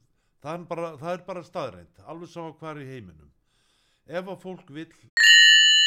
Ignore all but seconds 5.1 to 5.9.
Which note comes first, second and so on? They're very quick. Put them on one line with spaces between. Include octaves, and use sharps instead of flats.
A#6 A6 F7 F#7